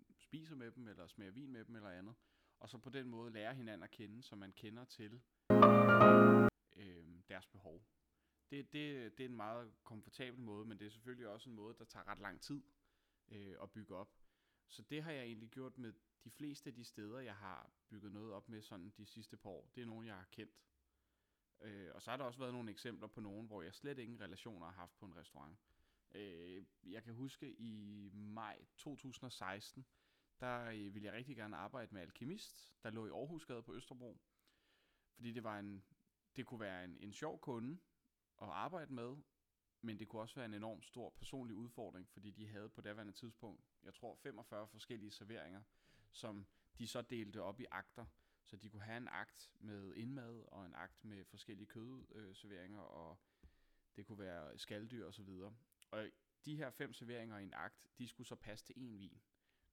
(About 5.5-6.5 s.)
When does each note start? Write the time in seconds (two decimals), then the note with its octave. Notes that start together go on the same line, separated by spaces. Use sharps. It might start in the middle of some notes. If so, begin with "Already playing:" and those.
Already playing: A#2 G#3 C4 D#5
5.62 D5 D6
5.89 F6
6.00 A#2 G#3 C4 D#5 D#6